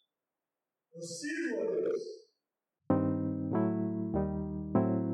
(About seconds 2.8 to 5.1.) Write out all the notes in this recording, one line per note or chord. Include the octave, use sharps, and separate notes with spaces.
G2 D#3 G3 C4 D#4
A2 F#3 A3 E4
D#2 D#3 G3 D#4
A2 F#3 C4 E4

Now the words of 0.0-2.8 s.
Eu sirvo a Deus.